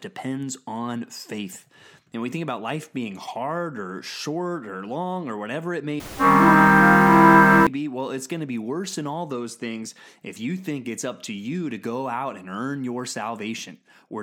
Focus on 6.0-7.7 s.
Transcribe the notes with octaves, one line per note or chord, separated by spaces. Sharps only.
D#3 G3 C4 C#4
E4
D#4
F4
E4
E4